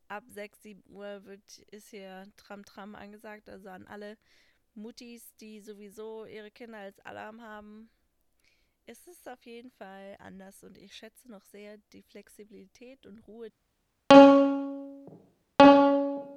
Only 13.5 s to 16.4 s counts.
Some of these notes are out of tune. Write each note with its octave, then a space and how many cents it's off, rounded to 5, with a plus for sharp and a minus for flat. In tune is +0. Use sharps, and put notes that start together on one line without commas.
C#4 +0
C#4 +20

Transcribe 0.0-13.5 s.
ab 6, 7 Uhr wird, ist hier Tram Tram angesagt. Also an alle Muttis, die sowieso ihre Kinder als Alarm haben. Es ist auf jeden Fall anders und ich schätze noch sehr die Flexibilität und Ruhe,